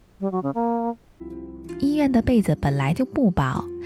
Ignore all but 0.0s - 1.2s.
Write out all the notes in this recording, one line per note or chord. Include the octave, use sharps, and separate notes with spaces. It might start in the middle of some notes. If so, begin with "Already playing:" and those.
G3
F#3
C#3
A#3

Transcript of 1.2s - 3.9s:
医院的被子本来就不薄，